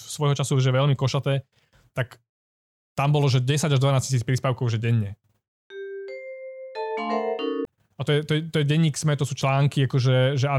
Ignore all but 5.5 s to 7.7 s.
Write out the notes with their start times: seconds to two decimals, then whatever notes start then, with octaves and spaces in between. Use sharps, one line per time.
5.70 G4
6.08 C5
6.75 A4 D#5 A5
6.97 A3 D4 F5 G#5 B5 C6
7.09 A4 A#4 C5 E5 F#5 A#5
7.39 C#4 D#4 F#4 A4 A#4